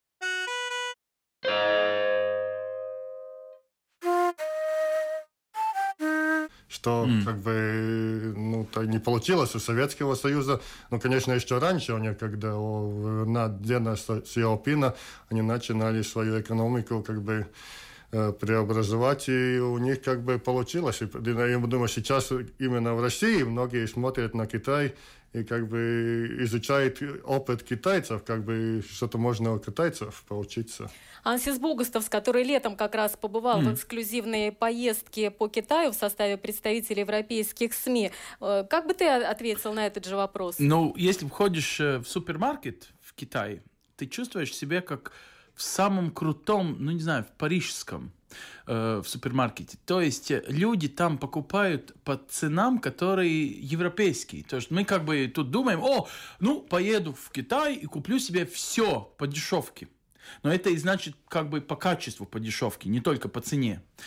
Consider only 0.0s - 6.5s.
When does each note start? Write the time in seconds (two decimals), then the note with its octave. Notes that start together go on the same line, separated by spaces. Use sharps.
0.22 F#4 F#5
0.47 B4
0.70 B4
1.45 C5 D#5
4.03 F4
4.39 D#5
5.56 A5
5.74 G5
6.00 D#4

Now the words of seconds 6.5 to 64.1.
что mm. как бы ну, так не получилось у Советского Союза. Ну, конечно, еще раньше, они, когда на Дена Сиопина, они начинали свою экономику как бы преобразовать, и у них как бы получилось. И, я думаю, сейчас именно в России многие смотрят на Китай и как бы изучают опыт китайцев, как бы что-то можно у китайцев поучиться. Ансис Богустовс, который летом как раз побывал mm. в эксклюзивной поездке по Китаю в составе представителей европейских СМИ. Э, как бы ты ответил на этот же вопрос? Ну, если входишь э, в супермаркет в Китае, ты чувствуешь себя как в самом крутом, ну не знаю, в парижском э, в супермаркете. То есть люди там покупают по ценам, которые европейские. То есть мы как бы тут думаем, о, ну поеду в Китай и куплю себе все по дешевке. Но это и значит как бы по качеству, по дешевке, не только по цене.